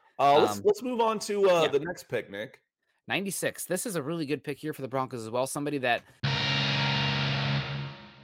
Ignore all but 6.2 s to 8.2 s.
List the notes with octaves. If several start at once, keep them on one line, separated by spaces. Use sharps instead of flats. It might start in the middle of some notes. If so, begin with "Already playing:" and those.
C#2 A#4